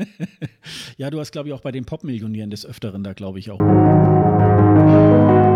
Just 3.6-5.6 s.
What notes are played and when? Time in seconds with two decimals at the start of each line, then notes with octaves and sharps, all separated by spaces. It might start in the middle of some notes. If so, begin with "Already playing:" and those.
Already playing: G#2 D#3
3.68 F#3
3.86 D#3
4.04 F#3
4.22 G#2
4.39 G#2
4.58 G#2
4.76 D#3
4.92 G#3
5.11 B3
5.29 F#4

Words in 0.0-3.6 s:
ja, du hast, glaube ich, auch bei den Popmillionären des Öfteren da, glaube ich, auch